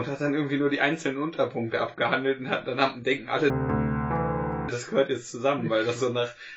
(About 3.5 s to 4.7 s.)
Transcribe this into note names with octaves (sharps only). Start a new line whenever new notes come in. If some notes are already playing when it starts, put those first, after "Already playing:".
Already playing: D2 C3
D2
E3